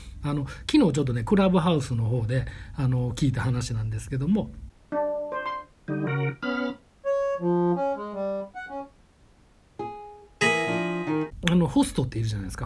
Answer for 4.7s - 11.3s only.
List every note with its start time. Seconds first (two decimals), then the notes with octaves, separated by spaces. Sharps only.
4.92 D4
5.32 C5
5.46 C6
5.88 D3 G3 D#4
6.07 C#3 F#4 A#4
6.43 B3 C#4 B5 F6
7.05 C#5
7.40 F3
7.76 C#4
7.96 G#3
8.13 G3
8.55 F#5
8.69 C#4
9.79 G#4
10.41 E3 A#3 G#4 A#5 B5
10.67 F3 D4
11.07 D#3 D#4 A#4